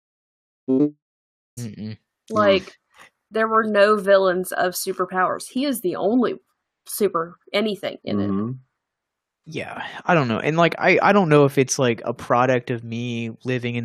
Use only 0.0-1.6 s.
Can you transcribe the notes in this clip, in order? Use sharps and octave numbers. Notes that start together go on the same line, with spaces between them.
C3
D3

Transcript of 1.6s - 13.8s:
Mm-mm. Like, there were no villains of superpowers. He is the only super anything in it. Mhm. Yeah, I don't know. And like I I don't know if it's like a product of me living in